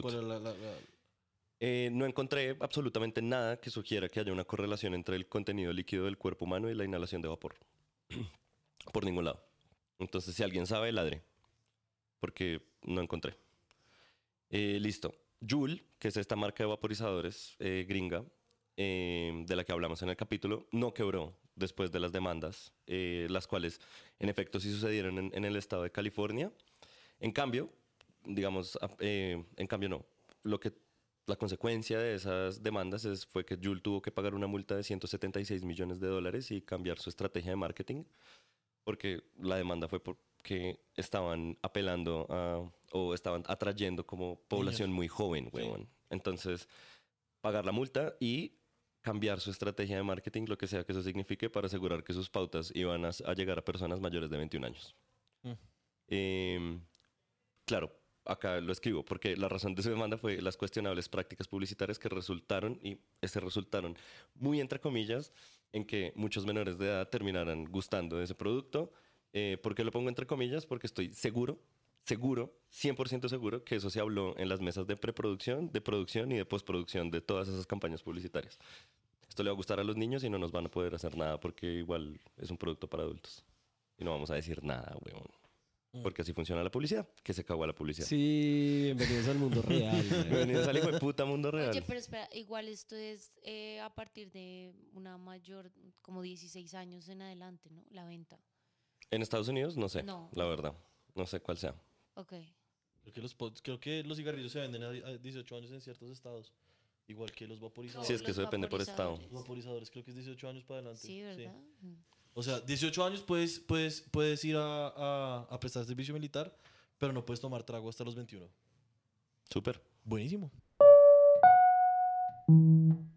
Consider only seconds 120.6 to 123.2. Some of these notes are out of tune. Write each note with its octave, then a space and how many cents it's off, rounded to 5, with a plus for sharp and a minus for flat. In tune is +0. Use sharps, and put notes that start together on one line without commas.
D5 -35
F#5 -20
E3 -45